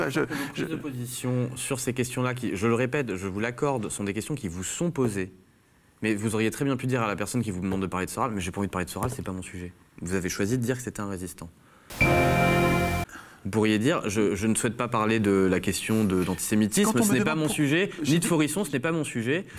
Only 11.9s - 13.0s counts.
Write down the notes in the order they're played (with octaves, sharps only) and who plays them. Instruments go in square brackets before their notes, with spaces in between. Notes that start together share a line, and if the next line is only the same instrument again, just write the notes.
[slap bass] F1 D#2 F3 [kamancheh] C4 F4 [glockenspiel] D7